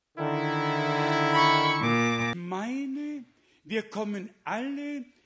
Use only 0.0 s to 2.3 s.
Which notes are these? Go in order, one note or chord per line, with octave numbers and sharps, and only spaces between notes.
D3 D#3 E4
B5 C#6
A#2 D6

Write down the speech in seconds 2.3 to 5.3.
meine, wir kommen alle